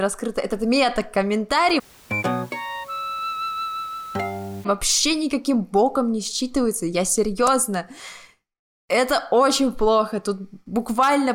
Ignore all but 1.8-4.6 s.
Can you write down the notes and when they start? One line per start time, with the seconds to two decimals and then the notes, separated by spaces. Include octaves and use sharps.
2.11 G#2 D7
2.24 B2 F#3 D#6
2.52 C#5 A#5
2.88 E6
4.15 G2 F5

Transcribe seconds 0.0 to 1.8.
раскрыто. Этот мета-комментарий